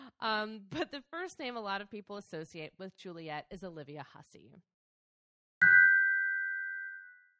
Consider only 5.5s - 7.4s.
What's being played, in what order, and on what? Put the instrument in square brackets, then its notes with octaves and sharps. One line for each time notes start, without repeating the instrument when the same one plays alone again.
[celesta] F#6 G6 B6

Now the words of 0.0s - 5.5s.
Um, but the first name a lot of people associate with Juliet is Olivia Hussey.